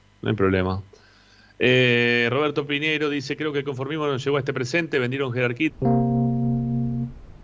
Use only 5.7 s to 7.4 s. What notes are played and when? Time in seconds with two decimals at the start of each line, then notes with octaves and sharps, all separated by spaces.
5.82 C3 A#3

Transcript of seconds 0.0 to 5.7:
no hay problema. Eh, Roberto Piñero dice, creo que conformismo nos llegó a este presente, vendieron jerarquía y